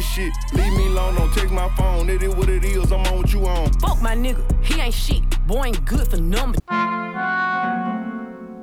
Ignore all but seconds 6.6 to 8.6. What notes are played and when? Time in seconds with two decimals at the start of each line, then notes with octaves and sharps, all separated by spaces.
6.70 F3 A3 F4
7.16 A3 C4 F#4
7.53 C4
7.62 F#3 A#3
7.85 A3 C4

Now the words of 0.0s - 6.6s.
shit. Leave me alone, don't text my phone. It is what it is, I'm on what you on. Fuck my nigga, he ain't shit. Boy ain't good for number